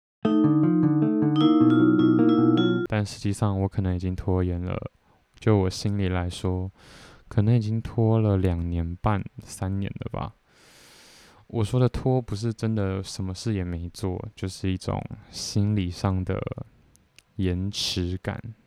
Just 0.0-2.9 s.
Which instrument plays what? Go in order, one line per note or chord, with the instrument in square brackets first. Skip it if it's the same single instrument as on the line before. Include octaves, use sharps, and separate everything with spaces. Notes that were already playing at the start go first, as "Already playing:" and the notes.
[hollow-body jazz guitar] A3 [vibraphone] D#4
[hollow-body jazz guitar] D3
F3
D3
A3
D3
[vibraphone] D#4
[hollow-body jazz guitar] A#3 [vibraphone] E4
[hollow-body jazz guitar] B2
[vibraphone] F4
[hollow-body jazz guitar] F#3
[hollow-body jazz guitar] B2 [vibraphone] E4
[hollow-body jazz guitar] A#3
[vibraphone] E4
[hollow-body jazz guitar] B2
[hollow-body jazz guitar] F#3 [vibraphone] F4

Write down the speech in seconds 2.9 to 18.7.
但实际上，我可能已经拖延了，就我心里来说，可能已经拖了两年半、三年了吧。我说的拖，不是真的什么事也没做，就是一种心理上的延迟感，